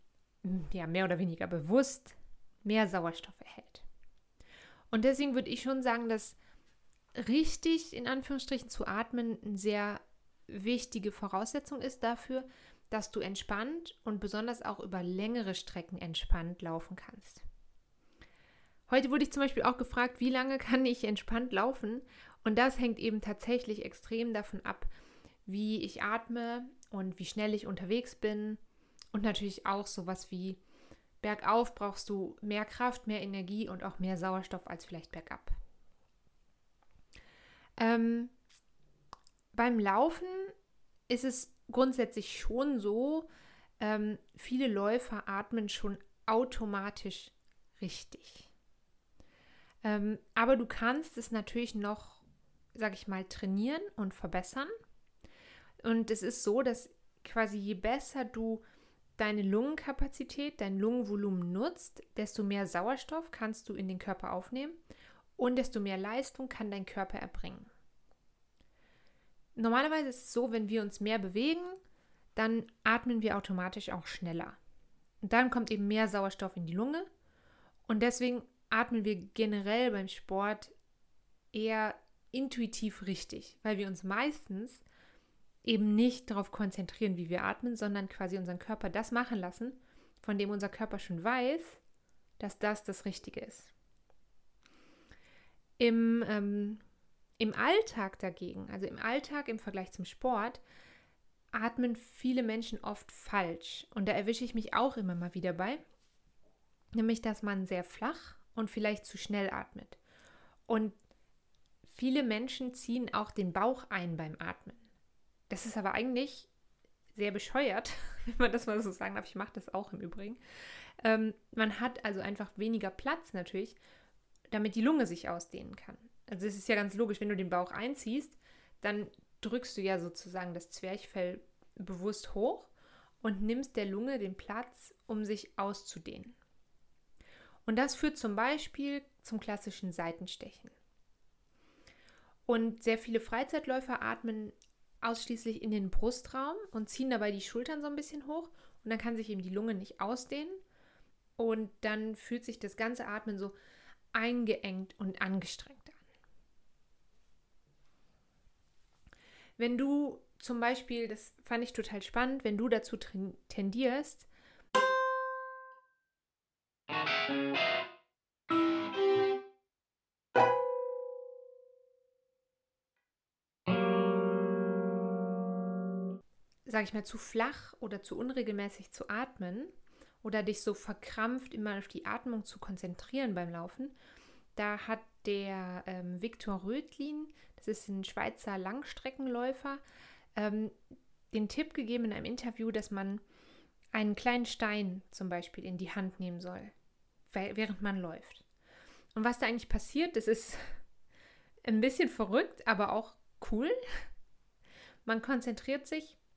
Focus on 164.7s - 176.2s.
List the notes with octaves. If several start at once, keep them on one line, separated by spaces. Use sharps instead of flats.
C5
D3 D#3 F#4
G#4 E5 F#5 G5
C#4 G#4
F4 F#4 B4 C5 D#5 E5
G#3 C4 E4 B5 E6
C4 G4 C5
B4 C5 D#5 G5 G#5 B5
F#3 G3 A#3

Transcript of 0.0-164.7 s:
ja mehr oder weniger bewusst mehr Sauerstoff erhält. Und deswegen würde ich schon sagen, dass richtig in Anführungsstrichen zu atmen eine sehr wichtige Voraussetzung ist dafür, dass du entspannt und besonders auch über längere Strecken entspannt laufen kannst. Heute wurde ich zum Beispiel auch gefragt, wie lange kann ich entspannt laufen? Und das hängt eben tatsächlich extrem davon ab, wie ich atme und wie schnell ich unterwegs bin. Und natürlich auch sowas wie bergauf brauchst du mehr Kraft, mehr Energie und auch mehr Sauerstoff als vielleicht bergab. Ähm, beim Laufen ist es grundsätzlich schon so, ähm, viele Läufer atmen schon automatisch richtig. Ähm, aber du kannst es natürlich noch, sag ich mal, trainieren und verbessern. Und es ist so, dass quasi je besser du deine Lungenkapazität, dein Lungenvolumen nutzt, desto mehr Sauerstoff kannst du in den Körper aufnehmen und desto mehr Leistung kann dein Körper erbringen. Normalerweise ist es so, wenn wir uns mehr bewegen, dann atmen wir automatisch auch schneller. Und dann kommt eben mehr Sauerstoff in die Lunge. Und deswegen atmen wir generell beim Sport eher intuitiv richtig, weil wir uns meistens eben nicht darauf konzentrieren, wie wir atmen, sondern quasi unseren Körper das machen lassen, von dem unser Körper schon weiß, dass das das Richtige ist. Im ähm, im Alltag dagegen, also im Alltag im Vergleich zum Sport, atmen viele Menschen oft falsch. Und da erwische ich mich auch immer mal wieder bei. Nämlich, dass man sehr flach und vielleicht zu schnell atmet. Und viele Menschen ziehen auch den Bauch ein beim Atmen. Das ist aber eigentlich sehr bescheuert, wenn man das mal so sagen darf. Ich mache das auch im Übrigen. Ähm, man hat also einfach weniger Platz natürlich, damit die Lunge sich ausdehnen kann. Also es ist ja ganz logisch, wenn du den Bauch einziehst, dann drückst du ja sozusagen das Zwerchfell bewusst hoch und nimmst der Lunge den Platz, um sich auszudehnen. Und das führt zum Beispiel zum klassischen Seitenstechen. Und sehr viele Freizeitläufer atmen ausschließlich in den Brustraum und ziehen dabei die Schultern so ein bisschen hoch und dann kann sich eben die Lunge nicht ausdehnen und dann fühlt sich das ganze Atmen so eingeengt und angestrengt an. Wenn du zum Beispiel, das fand ich total spannend, wenn du dazu tendierst,